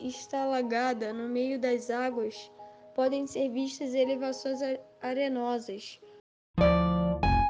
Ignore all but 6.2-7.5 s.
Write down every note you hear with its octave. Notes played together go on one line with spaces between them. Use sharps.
D2 F3 E4 D5
F1 B1 G#5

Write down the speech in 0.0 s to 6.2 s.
está alagada no meio das águas, podem ser vistas elevações arenosas